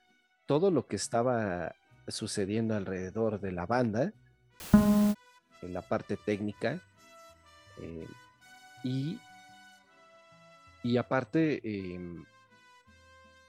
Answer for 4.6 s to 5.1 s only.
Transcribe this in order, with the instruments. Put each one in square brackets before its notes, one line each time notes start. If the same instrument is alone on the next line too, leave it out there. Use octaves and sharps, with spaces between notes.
[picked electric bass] G#3